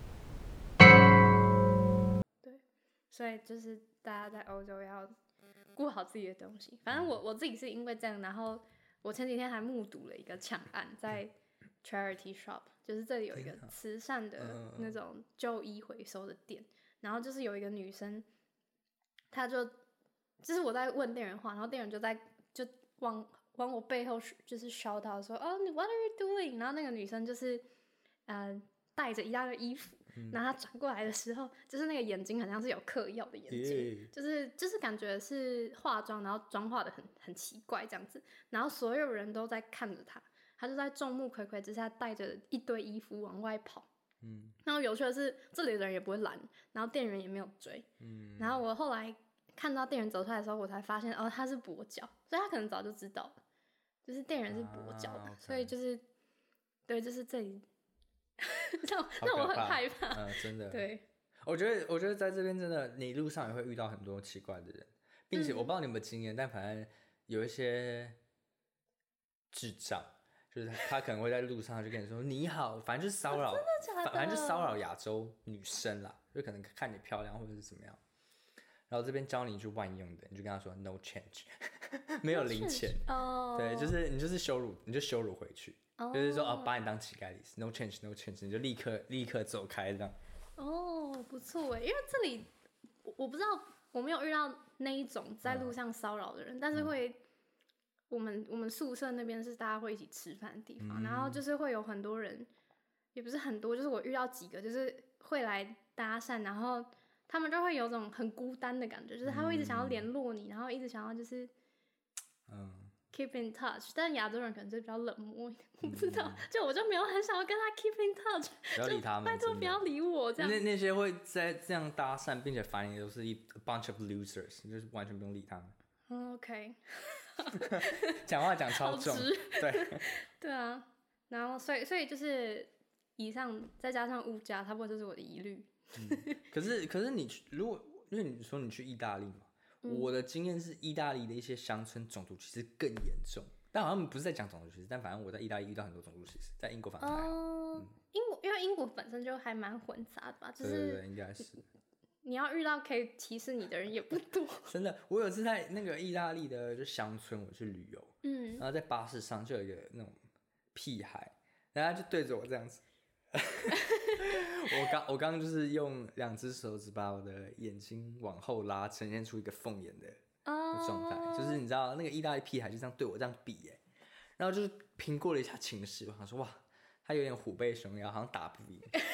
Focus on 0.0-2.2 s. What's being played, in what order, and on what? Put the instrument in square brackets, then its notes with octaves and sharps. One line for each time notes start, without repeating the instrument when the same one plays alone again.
[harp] G#2 F#3 C5 B5 E6 C#7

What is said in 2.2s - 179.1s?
对所以就是大家在欧洲要顾好自己的东西。反正我我自己是因为这样，然后我前几天还目睹了一个抢案，在 charity shop，就是这里有一个慈善的那种旧衣回收的店，然后就是有一个女生，她就就是我在问店员话，然后店员就在就 往往我背后就是 shout 到说，哦，你 what are you doing？然后那个女生就是嗯。呃带着一大堆衣服，然后他转过来的时候，就是那个眼睛好像是有嗑药的眼睛就是就是感觉是化妆，然后妆化的很很奇怪这样子，然后所有人都在看着他，他就在众目睽睽之下带着一堆衣服往外跑，嗯，然后有趣的是，这里的人也不会拦，然后店员也没有追，嗯，然后我后来看到店员走出来的时候，我才发现哦，他是跛脚，所以他可能早就知道了，就是店员是跛脚的，所以就是对，就是这里让让我很害怕，嗯，真的，对，我觉得我觉得在这边真的，你路上也会遇到很多奇怪的人，并且我不知道你有没有经验，但反正有一些智障。就是他可能会在路上就跟你说你好，反正就是骚扰，反正就骚扰亚洲女生啦，就可能看你漂亮或者是怎么样。然后这边教你一句万用的，你就跟他说 no change，没有零钱。哦。对，就是你就是羞辱，你就羞辱回去，就是说哦把你当乞丐的意思。no change no change，你就立刻立刻走开这样。哦，不错哎，因为这里我我不知道我没有遇到那一种在路上骚扰的人，但是会。我们我们宿舍那边是大家会一起吃饭的地方，然后就是会有很多人，也不是很多，就是我遇到几个，就是会来搭讪，然后他们就会有种很孤单的感觉，就是他会一直想要联络你，然后一直想要就是，嗯，keep in touch。但亚洲人可能就比较冷漠，我不知道， 就我就没有很想要跟他 keep in touch，不要理他们，拜托不要理我这样。那那些会在这样搭讪并且烦你，都是一 bunch of losers，就是完全不用理他们。OK，讲话讲超重，对对啊，然后所以所以就是以上再加上物价，差不多就是我的疑虑。可是可是你如果因为你说你去意大利嘛，我的经验是意大利的一些乡村种族歧视更严重，但好像不是在讲种族歧视，但反正我在意大利遇到很多种族歧视，在英国反而还好。英国因为英国本身就还蛮混杂的吧，就是应该是。你要遇到可以歧视你的人也不多。真的，我有次在那个意大利的就乡村，我去旅游，嗯，然后在巴士上就有一个那种屁孩，然后就对着我这样子。我刚我刚刚就是用两只手指把我的眼睛往后拉，呈现出一个凤眼的状态，就是你知道那个意大利屁孩就这样对我这样比哎，然后就是评估了一下情势，我想说哇，他有点虎背熊腰，好像打不赢，